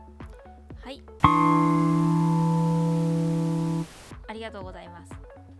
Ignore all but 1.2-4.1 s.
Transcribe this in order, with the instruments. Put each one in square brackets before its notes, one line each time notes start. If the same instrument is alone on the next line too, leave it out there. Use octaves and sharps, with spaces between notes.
[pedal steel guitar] E3 D4 C6 C#6 D#6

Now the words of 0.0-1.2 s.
はい